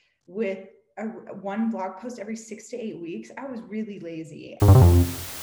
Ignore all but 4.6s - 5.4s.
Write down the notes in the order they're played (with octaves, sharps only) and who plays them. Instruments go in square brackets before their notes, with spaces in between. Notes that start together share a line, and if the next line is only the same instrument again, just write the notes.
[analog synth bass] G#2
G2
C3
F2